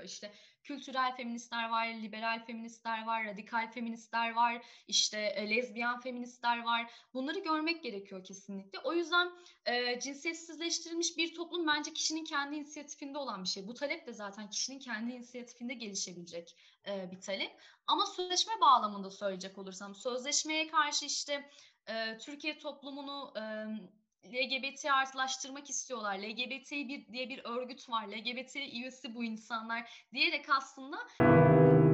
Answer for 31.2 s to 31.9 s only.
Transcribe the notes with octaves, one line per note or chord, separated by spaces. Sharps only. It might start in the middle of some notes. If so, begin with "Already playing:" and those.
Already playing: G2 C3 E3 B3 E4
D#3
C3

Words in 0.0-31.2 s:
İşte kültürel feministler var, liberal feministler var, radikal feministler var, işte lezbiyen feministler var. Bunları görmek gerekiyor kesinlikle. O yüzden cinsiyetsizleştirilmiş bir toplum bence kişinin kendi inisiyatifinde olan bir şey. Bu talep de zaten kişinin kendi inisiyatifinde gelişebilecek bir talep. Ama sözleşme bağlamında söyleyecek olursam, sözleşmeye karşı işte e, Türkiye toplumunu e, LGBT artılaştırmak istiyorlar. LGBT bir, diye bir örgüt var. LGBT üyesi bu insanlar diyerek aslında